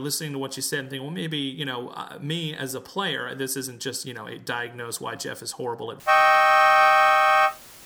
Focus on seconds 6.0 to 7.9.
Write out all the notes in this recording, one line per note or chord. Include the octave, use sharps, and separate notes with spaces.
D#5 G5 C#6 E6